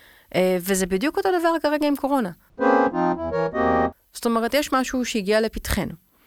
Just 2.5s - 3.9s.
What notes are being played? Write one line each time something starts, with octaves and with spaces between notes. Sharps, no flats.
A#3 C4 C#4 G#4 B4 C5
F3 C4 D#4 F4
E2 E4
E3 A#4 C#5
E2 A#3 C4 F#4 G4 D#5